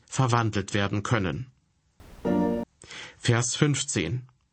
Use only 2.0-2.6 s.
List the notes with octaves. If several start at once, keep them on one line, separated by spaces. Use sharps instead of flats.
F#2 F3 A#3 D4 A#4 A#5